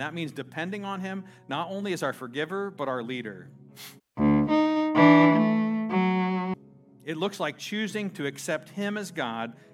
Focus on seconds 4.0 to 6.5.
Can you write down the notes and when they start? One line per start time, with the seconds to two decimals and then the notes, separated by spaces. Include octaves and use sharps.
4.18 D2
4.50 D#4
4.95 E3 D4
5.33 A3
5.90 F#3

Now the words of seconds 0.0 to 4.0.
That means depending on him not only as our forgiver, but our leader.